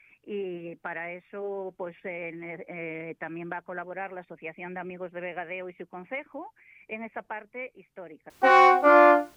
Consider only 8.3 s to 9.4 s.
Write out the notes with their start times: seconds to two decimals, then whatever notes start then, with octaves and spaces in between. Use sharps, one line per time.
8.43 C4 F#4
8.83 D4 F4